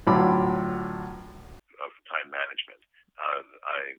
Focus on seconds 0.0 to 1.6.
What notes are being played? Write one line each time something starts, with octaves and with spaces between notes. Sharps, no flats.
D2 A2 F#3 F4 B5 D6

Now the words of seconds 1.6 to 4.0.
of time management. Uh, I